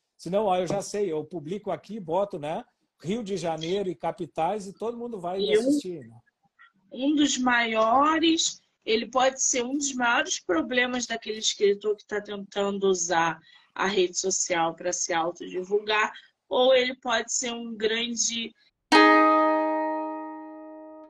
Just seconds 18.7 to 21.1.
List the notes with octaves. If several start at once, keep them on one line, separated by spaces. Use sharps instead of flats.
D#4 G#4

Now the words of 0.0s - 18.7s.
Senão, ó, eu já sei, eu publico aqui, boto, né? Rio de Janeiro e capitais e todo mundo vai e assistir. Um, né? um dos maiores ele pode ser um dos maiores problemas daquele escritor que está tentando usar a rede social para se autodivulgar, ou ele pode ser um grande,